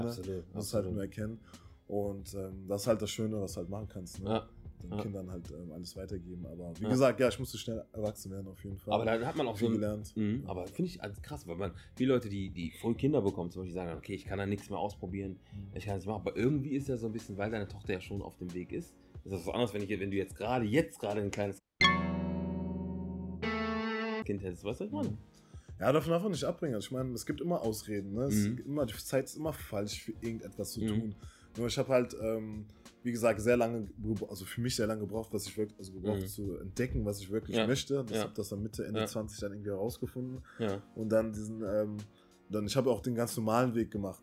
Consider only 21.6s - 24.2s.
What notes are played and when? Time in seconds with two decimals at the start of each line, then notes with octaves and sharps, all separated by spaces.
21.81 E2 C3 F#3 F#4 C#6 A6 C7
23.43 A3 A#3 G#4